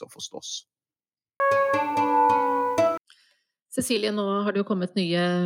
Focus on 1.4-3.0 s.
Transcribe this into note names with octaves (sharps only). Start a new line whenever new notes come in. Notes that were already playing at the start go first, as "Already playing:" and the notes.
Already playing: C#5
C#4
D4
D4 B4
C#4
E4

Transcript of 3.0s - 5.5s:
Cecilie, nå har det jo kommet nye